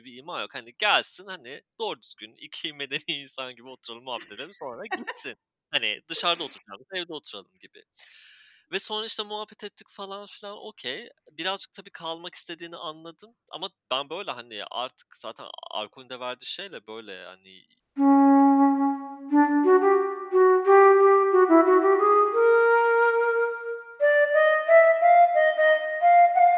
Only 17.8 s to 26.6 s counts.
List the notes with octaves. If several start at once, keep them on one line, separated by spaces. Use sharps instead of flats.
C#4
D4
F#4
G4
F#4
G4
G4
F#4
E4
F#4
G4
G#4
A#4
D5
D#5
E5
F5
D#5
D#5
F5
F#5
F5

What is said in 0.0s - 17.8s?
bir ima yok. Hani, gelsin, hani, doğru düzgün 2 medeni insan gibi oturalım, muhabbet edelim, sonra gitsin. Hani, dışarıda oturacağımıza evde oturalım gibi. Ve sonra, işte, muhabbet ettik falan filan, okay. Birazcık tabii kalmak istediğini anladım ama ben böyle, hani, artık zaten alkolün de verdiği şeyle böyle, hani,